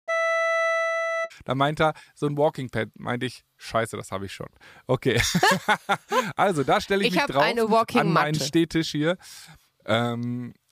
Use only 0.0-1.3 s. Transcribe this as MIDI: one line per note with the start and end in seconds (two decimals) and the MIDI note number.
0.08 1.24 76